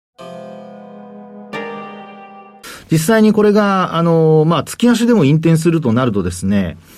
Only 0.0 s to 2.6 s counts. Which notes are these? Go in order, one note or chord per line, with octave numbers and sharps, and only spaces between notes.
C3 F3 G#3 B3
G4 G#4 A#4 D5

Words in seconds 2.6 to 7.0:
実際にこれが、あの、まあ月足でも引転するとなるとですね、